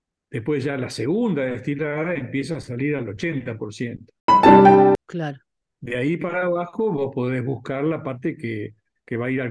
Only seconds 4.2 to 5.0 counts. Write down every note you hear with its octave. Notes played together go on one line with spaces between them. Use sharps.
B5
C3 G3 D4 A5
G5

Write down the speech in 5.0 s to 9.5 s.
Claro. De ahí para abajo vos podés buscar la parte que, que va a ir al